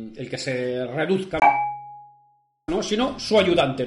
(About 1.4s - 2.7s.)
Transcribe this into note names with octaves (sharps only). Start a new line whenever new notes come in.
G#5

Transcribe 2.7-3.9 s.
¿no? Sino su ayudante,